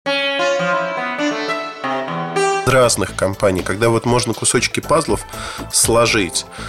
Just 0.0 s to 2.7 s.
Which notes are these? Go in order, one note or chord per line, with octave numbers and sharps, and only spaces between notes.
C#4
F4
F3
E4
B3
D4
A3
E5
C3
E2
G4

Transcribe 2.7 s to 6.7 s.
разных компаний, когда вот можно кусочки пазлов сложить